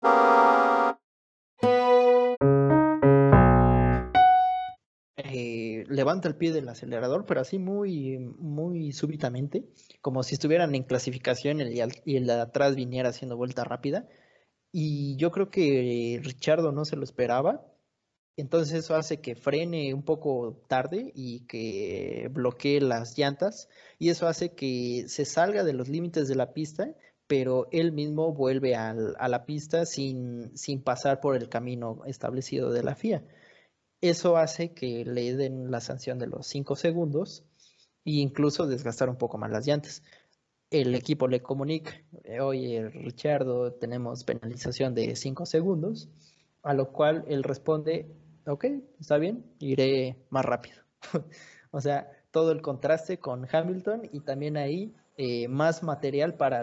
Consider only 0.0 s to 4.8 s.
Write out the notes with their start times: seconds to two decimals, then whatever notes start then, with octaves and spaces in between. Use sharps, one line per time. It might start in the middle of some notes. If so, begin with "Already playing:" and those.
0.04 A#3 B3 C#4 G4 G#4 A#4
1.63 B3 B4
2.41 C#3
2.70 D#4
3.02 C#3
3.32 B1
4.15 F#5